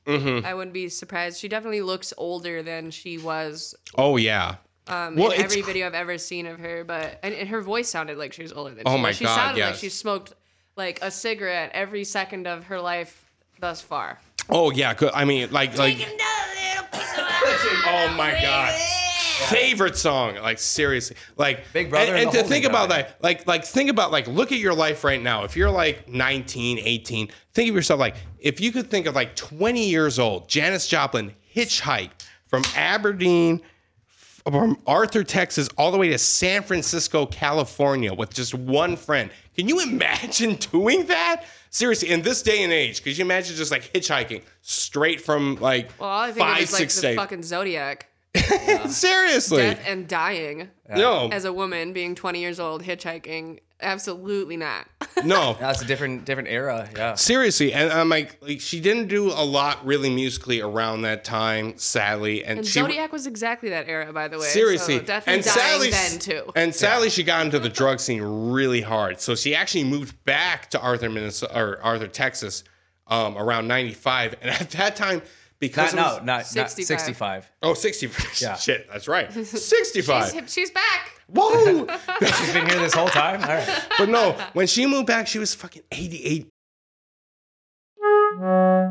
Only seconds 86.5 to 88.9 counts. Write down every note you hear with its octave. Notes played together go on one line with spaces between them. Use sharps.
G#4
F#3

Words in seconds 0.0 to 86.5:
Mm-hmm. I wouldn't be surprised. She definitely looks older than she was Oh yeah. um, Well, in every video I've ever seen of her. But and, and her voice sounded like she was older than Oh she my was. She God, sounded like she smoked like a cigarette every second of her life thus far. Oh yeah. I mean, like like. Oh my god. Favorite song, like seriously, like Big Brother And, and and to think Holding about Guy. that, like like think about like look at your life right now. If you're like 19, 18, think of yourself like if you could think of like 20 years old, Janis Joplin hitchhiked from Aberdeen, from Arthur, Texas, all the way to San Francisco, California, with just one friend. Can you imagine doing that? Seriously, in this day and age, could you imagine just like hitchhiking straight from like Well, all I think five, of is like six the states? fucking Zodiac. Seriously, Death and dying no, as a woman being 20 years old hitchhiking. Absolutely not. no. That's a different different era. Yeah. Seriously, and I'm like, like, she didn't do a lot really musically around that time, sadly, and, And she Zodiac was exactly that era, by the way. seriously, so definitely and dying sadly, then too. and sadly, she got into the drug scene really hard. So she actually moved back to Arthur, Minnesota, or Arthur, Texas, um, around ~95, and at that time, because Not, no, not, not 65. 65. oh, 60, Yeah. shit, that's right, 65. she's, she's back. Whoa! She's been here this whole time. All right. but no, when she moved back, she was fucking 88